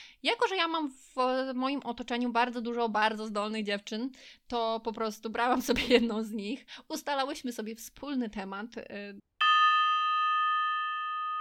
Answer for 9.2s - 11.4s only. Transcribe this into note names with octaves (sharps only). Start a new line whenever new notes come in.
D#6 A6 E7 G7